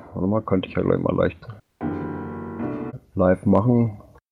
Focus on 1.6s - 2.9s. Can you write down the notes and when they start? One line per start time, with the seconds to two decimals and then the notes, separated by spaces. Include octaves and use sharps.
1.81 F#1 E2 D3 G4
2.59 C2 B2 A3 D4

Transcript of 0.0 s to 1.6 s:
warte mal, könnte ich ja gleich mal leicht